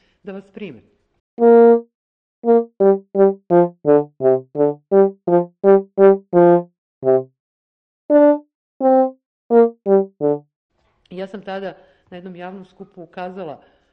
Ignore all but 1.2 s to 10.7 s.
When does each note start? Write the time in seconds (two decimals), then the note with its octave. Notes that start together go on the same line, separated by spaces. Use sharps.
1.40 A#3
2.46 A#3
2.80 G3
3.16 G3
3.51 F3
3.86 D3
4.22 C3
4.57 D3
4.92 G3
5.27 F3
5.64 G3
5.99 G3
6.34 F3
7.05 C3
8.10 D4
8.81 C4
9.51 A#3
9.87 G3
10.21 D3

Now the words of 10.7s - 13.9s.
Ja sam tada na jednom javnom skupu ukazala